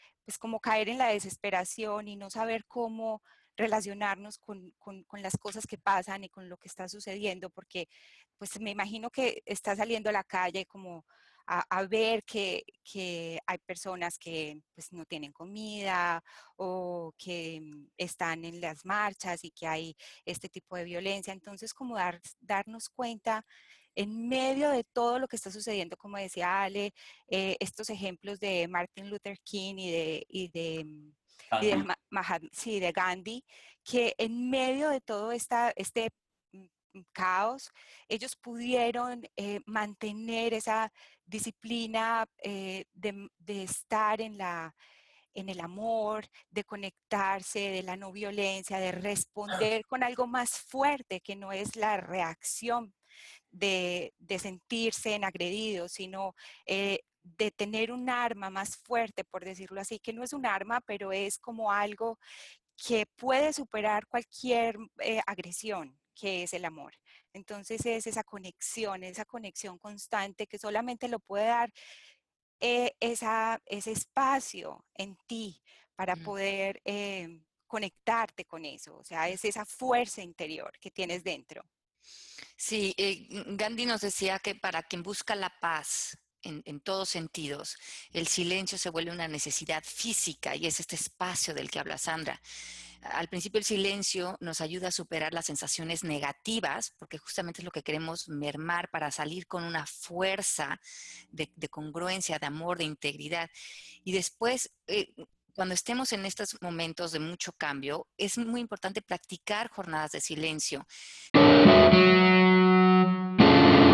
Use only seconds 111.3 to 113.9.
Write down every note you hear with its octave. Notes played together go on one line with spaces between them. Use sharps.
D4 A4 A#4 C#5
G#3 F#4 E5
F#3
G#3 C#4 D4 F4 G#4 A4